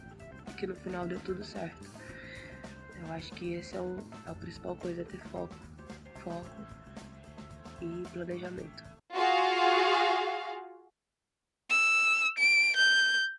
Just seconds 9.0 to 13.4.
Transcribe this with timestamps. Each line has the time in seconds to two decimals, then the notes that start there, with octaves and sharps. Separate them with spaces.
9.14 F4 F#4 G#4 F5
11.70 E6
12.38 D7
12.76 G6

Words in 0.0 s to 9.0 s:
que no final deu tudo certo. Eu acho que esse é o, é a principal coisa, é ter foco. Foco e planejamento.